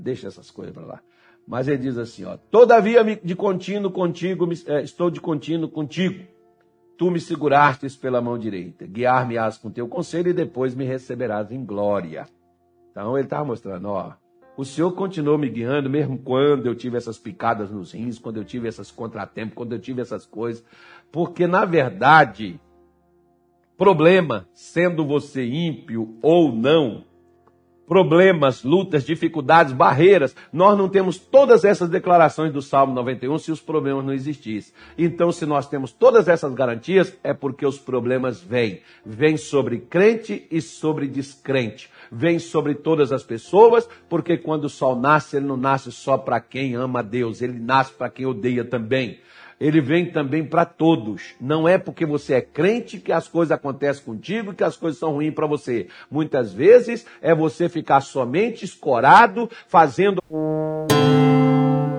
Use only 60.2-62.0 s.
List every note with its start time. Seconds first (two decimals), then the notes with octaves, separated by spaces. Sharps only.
60.32 D#3
60.90 D3 C4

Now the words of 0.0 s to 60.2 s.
Deixa essas coisas para lá. Mas ele diz assim, ó, todavia de contínuo contigo, é, estou de contínuo contigo. Tu me segurastes pela mão direita, guiar-me-ás com teu conselho e depois me receberás em glória. Então ele estava mostrando, ó, o Senhor continuou me guiando, mesmo quando eu tive essas picadas nos rins, quando eu tive esses contratempos, quando eu tive essas coisas. Porque, na verdade, problema, sendo você ímpio ou não, problemas, lutas, dificuldades, barreiras. Nós não temos todas essas declarações do Salmo 91 se os problemas não existissem. Então, se nós temos todas essas garantias, é porque os problemas vêm. Vêm sobre crente e sobre descrente. Vêm sobre todas as pessoas, porque quando o sol nasce, ele não nasce só para quem ama a Deus, ele nasce para quem odeia também. Ele vem também para todos. Não é porque você é crente que as coisas acontecem contigo, que as coisas são ruins para você. Muitas vezes é você ficar somente escorado, fazendo